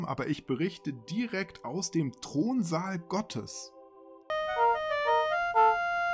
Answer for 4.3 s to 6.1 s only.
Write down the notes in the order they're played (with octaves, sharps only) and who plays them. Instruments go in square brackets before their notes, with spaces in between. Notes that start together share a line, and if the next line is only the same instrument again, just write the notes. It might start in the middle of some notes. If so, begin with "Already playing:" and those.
Already playing: [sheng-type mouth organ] D#5
F#5
[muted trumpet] A#4 [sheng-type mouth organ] F5
[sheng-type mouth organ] D#5
D5
[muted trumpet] A#4 [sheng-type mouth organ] D#5
[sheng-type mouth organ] F5
[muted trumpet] A4 [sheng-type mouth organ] F5